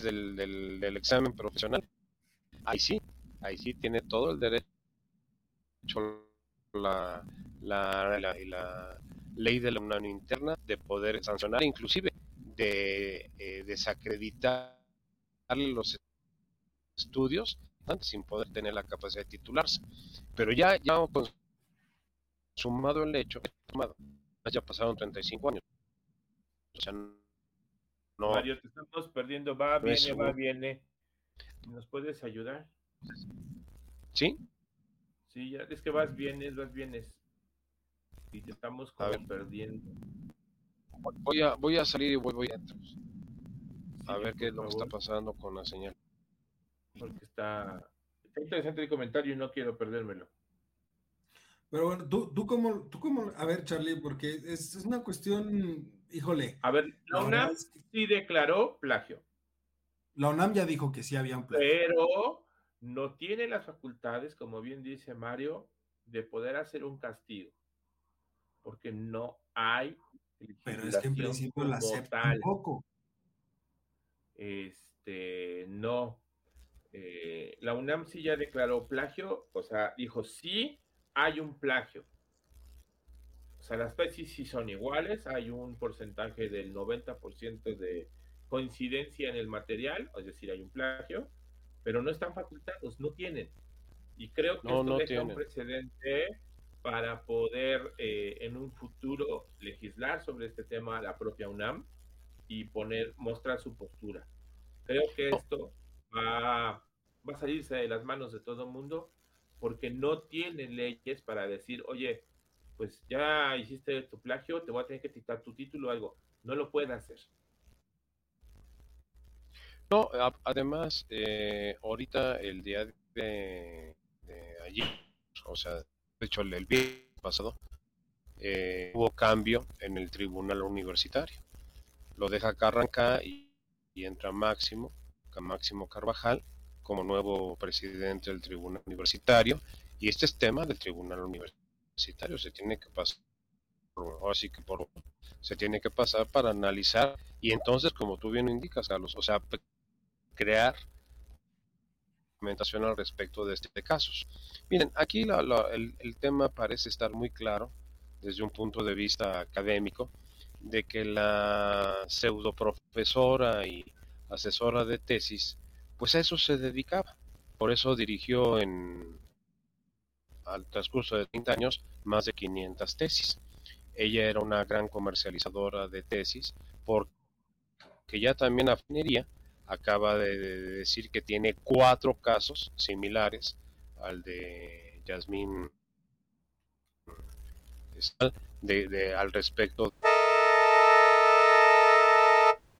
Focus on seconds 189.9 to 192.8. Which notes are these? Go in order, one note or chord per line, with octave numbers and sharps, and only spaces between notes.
A4 A#4 D#5 E5 A5